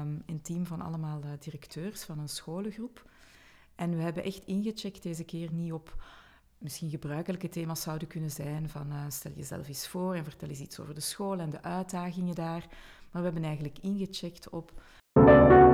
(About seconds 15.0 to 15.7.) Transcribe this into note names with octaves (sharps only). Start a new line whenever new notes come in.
E1 D2 C#3 A4
D5
F#4